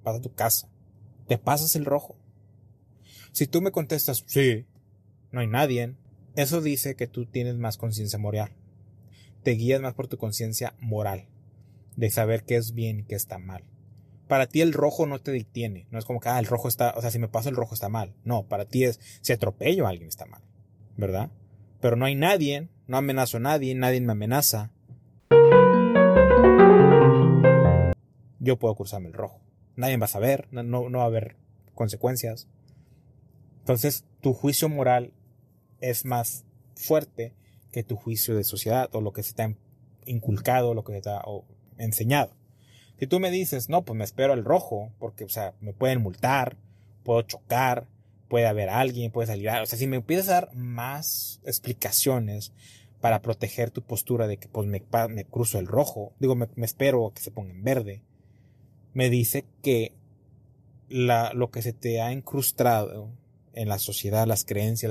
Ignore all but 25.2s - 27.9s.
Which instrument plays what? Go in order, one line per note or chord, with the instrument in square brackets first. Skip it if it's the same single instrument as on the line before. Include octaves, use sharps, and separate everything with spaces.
[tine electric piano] C#3 [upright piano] A#4
[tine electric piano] F#3 [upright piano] B4
[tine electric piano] A#3
[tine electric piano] F#3 [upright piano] C#5
[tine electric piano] C#2 [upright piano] C5
[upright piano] B4
[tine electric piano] A#3
[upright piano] F#4
[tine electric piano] F#3 [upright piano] G4
[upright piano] G#4
[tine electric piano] C#3 [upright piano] A4
[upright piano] A#4
[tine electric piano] C3
E3
[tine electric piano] C3 [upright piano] C5
[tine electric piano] F2